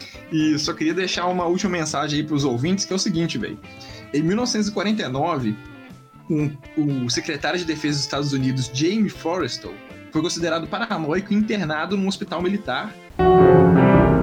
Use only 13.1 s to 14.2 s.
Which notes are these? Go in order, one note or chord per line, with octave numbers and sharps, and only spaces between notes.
F1 F#4
F2 C#3 F3
F2
C3 E3 G3
F#1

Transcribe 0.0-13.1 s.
E só queria deixar uma última mensagem aí pros ouvintes, que é o seguinte, velho. Em 1949, um- o secretário de Defesa dos Estados Unidos, Jamie Forrestal, foi considerado paranoico e internado num hospital militar